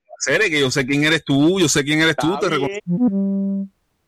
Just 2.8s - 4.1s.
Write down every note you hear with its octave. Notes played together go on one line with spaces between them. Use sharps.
F3
B3
G3